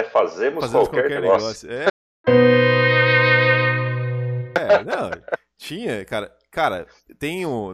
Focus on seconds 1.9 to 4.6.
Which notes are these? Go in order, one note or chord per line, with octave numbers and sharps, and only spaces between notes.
B2 B3 D#4 C5